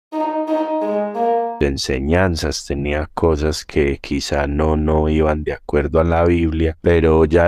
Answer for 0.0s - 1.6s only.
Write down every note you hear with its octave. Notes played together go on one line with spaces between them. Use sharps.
D#4
D#4
G#3
A#3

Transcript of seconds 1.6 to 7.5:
enseñanzas, tenía cosas que quizá no, no iban de acuerdo a la Biblia, pero ya